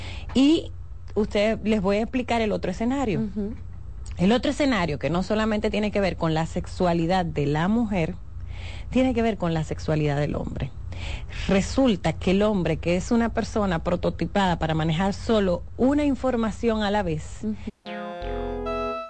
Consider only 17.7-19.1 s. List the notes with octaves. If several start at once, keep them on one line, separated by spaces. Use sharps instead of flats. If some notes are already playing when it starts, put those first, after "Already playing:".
F3 G#3
F1 B3 G#4
E5